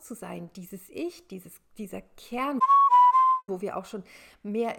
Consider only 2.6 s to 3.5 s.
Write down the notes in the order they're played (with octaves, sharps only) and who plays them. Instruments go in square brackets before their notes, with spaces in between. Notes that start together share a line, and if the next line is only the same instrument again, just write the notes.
[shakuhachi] C6
C#6
B5
C6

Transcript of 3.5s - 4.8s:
wo wir auch schon mehr